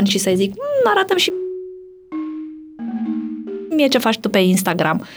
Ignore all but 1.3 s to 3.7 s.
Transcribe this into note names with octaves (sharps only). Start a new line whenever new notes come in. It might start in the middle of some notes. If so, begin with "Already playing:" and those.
Already playing: F#4
D#4
A#3
A3
A#3
D#4
G4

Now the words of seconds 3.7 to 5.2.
mie ce faci tu pe Instagram.